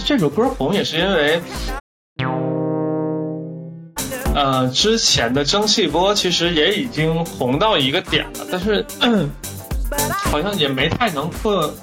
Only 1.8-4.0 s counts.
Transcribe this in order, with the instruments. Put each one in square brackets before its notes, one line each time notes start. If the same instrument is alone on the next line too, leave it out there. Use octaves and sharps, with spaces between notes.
[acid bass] C3 [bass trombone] D#3 [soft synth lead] E3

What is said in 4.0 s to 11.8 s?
呃，之前的蒸汽波其实也已经红到一个点了，但是好像也没太能破